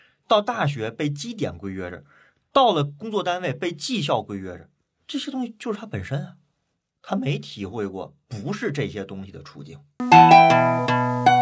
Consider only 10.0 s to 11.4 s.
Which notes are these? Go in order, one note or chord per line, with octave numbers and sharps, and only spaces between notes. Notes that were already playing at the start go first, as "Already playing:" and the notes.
Already playing: B3
E3 F#5 A5
E5 G5
B2
B2
F#5